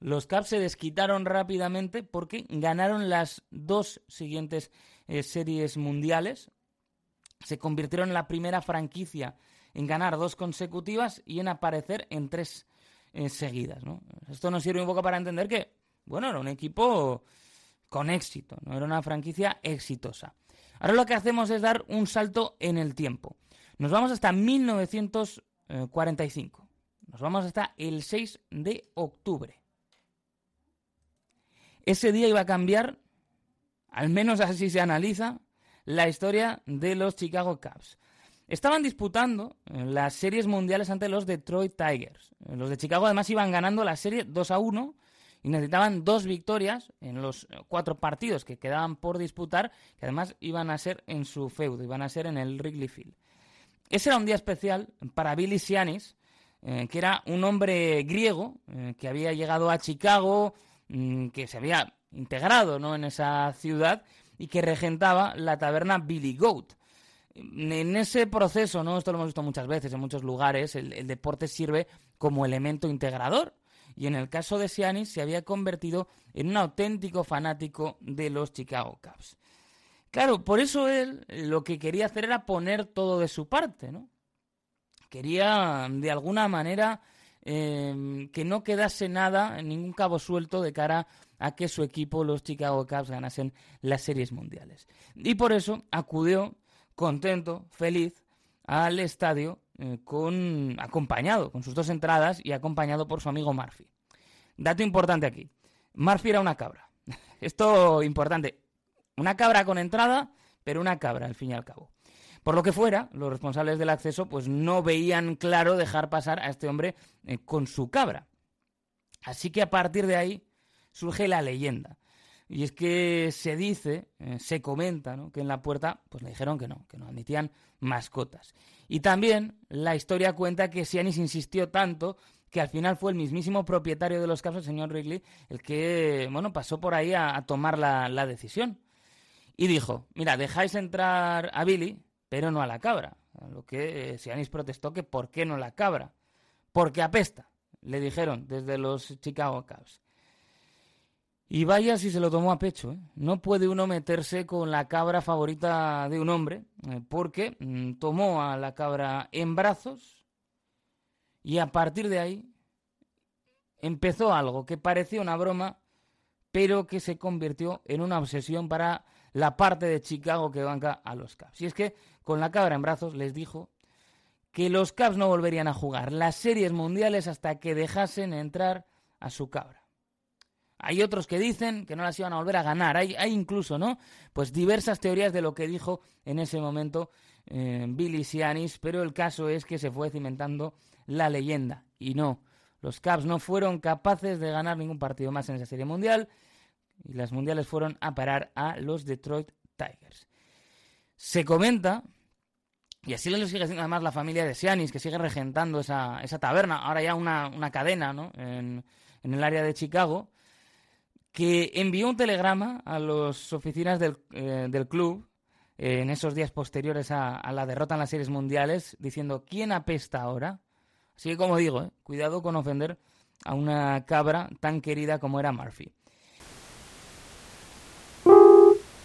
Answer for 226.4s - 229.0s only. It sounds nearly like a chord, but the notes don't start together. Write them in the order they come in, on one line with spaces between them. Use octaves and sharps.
F4 G4 G#4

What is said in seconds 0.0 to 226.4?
los Cubs se desquitaron rápidamente porque ganaron las dos siguientes series mundiales, se convirtieron en la primera franquicia en ganar dos consecutivas y en aparecer en tres seguidas. ¿no? Esto nos sirve un poco para entender que, bueno, era un equipo con éxito, no era una franquicia exitosa. Ahora lo que hacemos es dar un salto en el tiempo. Nos vamos hasta 1945. Nos vamos hasta el 6 de octubre. Ese día iba a cambiar, al menos así se analiza, la historia de los Chicago Cubs. Estaban disputando eh, las series mundiales ante los Detroit Tigers. Eh, Los de Chicago además iban ganando la serie 2 a 1 y necesitaban dos victorias en los eh, cuatro partidos que quedaban por disputar, que además iban a ser en su feudo, iban a ser en el Wrigley Field. Ese era un día especial para Billy Sianis, que era un hombre griego que había llegado a Chicago, mm, que se había integrado ¿no? en esa ciudad y que regentaba la taberna Billy Goat. En ese proceso, ¿no? Esto lo hemos visto muchas veces en muchos lugares, el, deporte sirve como elemento integrador. Y en el caso de Sianis se había convertido en un auténtico fanático de los Chicago Cubs. Claro, por eso él lo que quería hacer era poner todo de su parte, ¿no? Quería, de alguna manera, eh, que no quedase nada, ningún cabo suelto de cara a que su equipo, los Chicago Cubs, ganasen las series mundiales. Y por eso acudió contento, feliz, al estadio eh, con acompañado con sus dos entradas y acompañado por su amigo Murphy. Dato importante aquí. Murphy era una cabra. Esto importante. Una cabra con entrada, pero una cabra, al fin y al cabo. Por lo que fuera, los responsables del acceso pues no veían claro dejar pasar a este hombre eh, con su cabra. Así que a partir de ahí surge la leyenda. Y es que se dice, eh, se comenta, ¿no? que en la puerta pues le dijeron que no, que no admitían mascotas. Y también la historia cuenta que Sianis insistió tanto que al final fue el mismísimo propietario de los casos, el señor Wrigley, el que, bueno, pasó por ahí a, tomar la, la, decisión. Y dijo, mira, dejáis entrar a Billy, pero no a la cabra. A lo que eh, Sianis protestó que ¿por qué no la cabra? Porque apesta, le dijeron desde los Chicago Cubs. Y vaya si se lo tomó a pecho. ¿eh? No puede uno meterse con la cabra favorita de un hombre, eh, porque mm, tomó a la cabra en brazos y a partir de ahí empezó algo que parecía una broma, pero que se convirtió en una obsesión para la parte de Chicago que banca a los Cubs. Y es que con la cabra en brazos les dijo que los Cubs no volverían a jugar las series mundiales hasta que dejasen entrar a su cabra. Hay otros que dicen que no las iban a volver a ganar. Hay, hay incluso, ¿no? Pues diversas teorías de lo que dijo en ese momento eh, Billy Sianis, pero el caso es que se fue cimentando la leyenda. Y no, los Cubs no fueron capaces de ganar ningún partido más en esa serie mundial y las mundiales fueron a parar a los Detroit Tigers. Se comenta, y así lo sigue haciendo además la familia de Sianis, que sigue regentando esa, esa taberna, ahora ya una, una cadena, ¿no? En, en el área de Chicago que envió un telegrama a las oficinas del, eh, club eh, en esos días posteriores a, la derrota en las series mundiales, diciendo ¿quién apesta ahora? Así que como digo, eh, cuidado con ofender a una cabra tan querida como era Murphy.